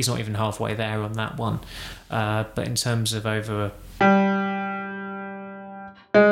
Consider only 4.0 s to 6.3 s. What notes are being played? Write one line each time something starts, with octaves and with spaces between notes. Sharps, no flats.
G3
G#3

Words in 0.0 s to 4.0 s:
He's not even halfway there on that one. Uh, but in terms of over a